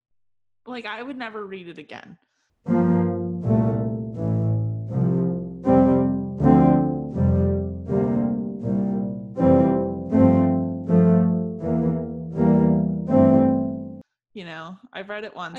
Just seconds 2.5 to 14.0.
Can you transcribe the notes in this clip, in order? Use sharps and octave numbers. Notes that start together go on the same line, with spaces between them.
G2 F3 A#3
C2 A#2 A3
A1 A2 E3
C2 C3 F3
F2 C3 G3 C4
D2 D3 F3 C4
F1 F2 C3 G3
D2 C3 G3 A#3
C2 A#2 G3
F1 F2 E3 G3 C4
G2 F3 A3 C4
G2 F3 A3
E2 E3 A#3
E2 E3 G3 A#3
G1 G2 E3 A3 C4